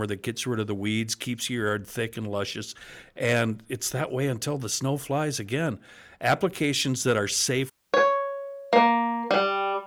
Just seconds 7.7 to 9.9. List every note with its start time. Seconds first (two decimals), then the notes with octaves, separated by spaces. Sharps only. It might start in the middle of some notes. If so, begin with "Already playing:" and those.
7.94 C#5
8.73 A#3
9.31 G3